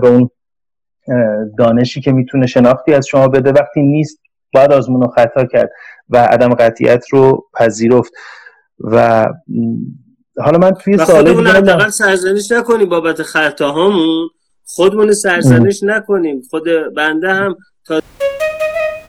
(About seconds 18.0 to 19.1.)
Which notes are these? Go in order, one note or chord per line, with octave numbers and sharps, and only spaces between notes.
C#5
D#5
D#5
E5
D#5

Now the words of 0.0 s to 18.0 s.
به اون دانشی که می‌تونه شناختی از شما بده. وقتی نیست باید آزمون رو خطا کرد و عدم قطعیت رو پذیرفت. و حالا من توی سال خودمون سرزنش نکنیم بابت خطاهامون. خودمون سرزنش نکنیم. خود بنده هم تا